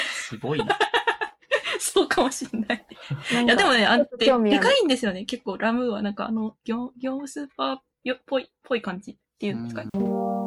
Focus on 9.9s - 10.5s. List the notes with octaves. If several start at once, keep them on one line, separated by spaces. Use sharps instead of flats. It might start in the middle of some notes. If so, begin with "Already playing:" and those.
G3
A#3
G3